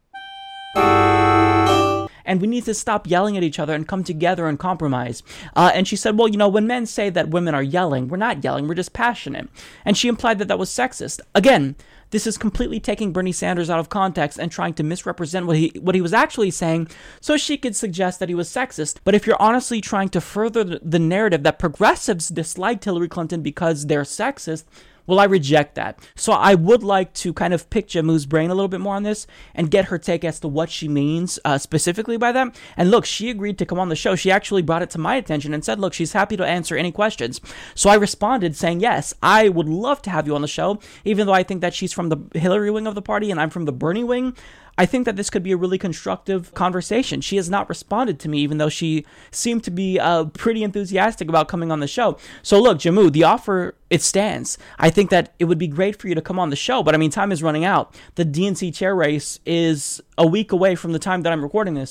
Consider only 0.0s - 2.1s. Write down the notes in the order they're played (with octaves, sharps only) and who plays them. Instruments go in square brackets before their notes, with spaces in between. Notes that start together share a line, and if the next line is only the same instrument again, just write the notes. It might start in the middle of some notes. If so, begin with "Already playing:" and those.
[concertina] G5
[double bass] G1 E4 [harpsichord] G3 [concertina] F#4 E6 [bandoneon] G#4 A4 G5
[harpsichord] D4 G4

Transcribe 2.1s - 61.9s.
And we need to stop yelling at each other and come together and compromise. Uh, and she said, well, you know, when men say that women are yelling, we're not yelling, we're just passionate. And she implied that that was sexist. Again, this is completely taking Bernie Sanders out of context and trying to misrepresent what he what he was actually saying so she could suggest that he was sexist. But if you're honestly trying to further the narrative that progressives disliked Hillary Clinton because they're sexist, well, I reject that. So I would like to kind of pick Jehmu's brain a little bit more on this and get her take as to what she means uh, specifically by that. And look, she agreed to come on the show. She actually brought it to my attention and said, look, she's happy to answer any questions. So I responded saying, yes, I would love to have you on the show, even though I think that she's from the Hillary wing of the party and I'm from the Bernie wing. I think that this could be a really constructive conversation. She has not responded to me, even though she seemed to be uh, pretty enthusiastic about coming on the show. So, look, Jehmu, the offer it stands. I think that it would be great for you to come on the show, but I mean, time is running out. The DNC chair race is a week away from the time that I'm recording this.